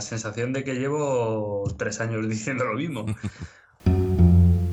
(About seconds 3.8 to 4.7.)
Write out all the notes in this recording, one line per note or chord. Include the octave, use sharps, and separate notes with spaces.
F#2
F2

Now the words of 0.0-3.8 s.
sensación de que llevo tres años diciendo lo mismo. O